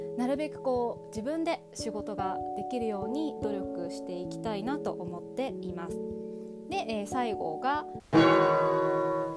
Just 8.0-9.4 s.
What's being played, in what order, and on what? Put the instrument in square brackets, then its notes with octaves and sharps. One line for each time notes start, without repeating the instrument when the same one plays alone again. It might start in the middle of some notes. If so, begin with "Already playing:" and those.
[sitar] B2 F#4 C#5 [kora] D#3 E3 G#3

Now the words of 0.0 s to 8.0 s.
なるべくこう自分で仕事ができるように努力していきたいなと思っています。で、えー、最後が、